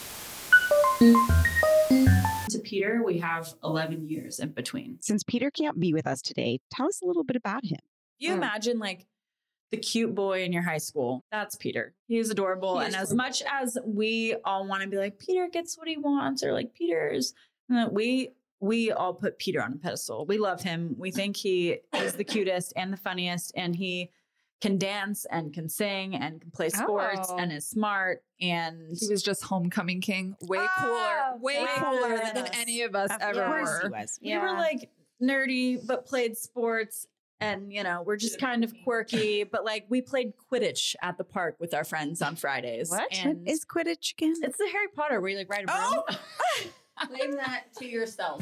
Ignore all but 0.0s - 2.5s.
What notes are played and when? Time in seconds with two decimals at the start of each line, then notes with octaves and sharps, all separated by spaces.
0.53 F#6
0.71 D5
0.84 C6
1.01 A#3
1.15 C6
1.29 E2
1.45 A#6
1.63 D#5
1.91 C4
2.07 F#2
2.25 A5